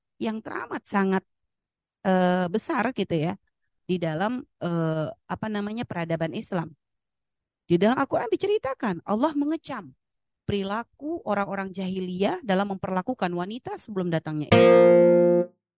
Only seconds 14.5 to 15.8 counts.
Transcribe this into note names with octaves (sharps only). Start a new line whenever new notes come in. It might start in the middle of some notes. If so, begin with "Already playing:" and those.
F3 A#3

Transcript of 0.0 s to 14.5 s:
yang teramat sangat uh, besar gitu ya di dalam uh, apa namanya peradaban Islam. Di dalam Al-Qur'an diceritakan Allah mengecam perilaku orang-orang jahiliyah dalam memperlakukan wanita sebelum datangnya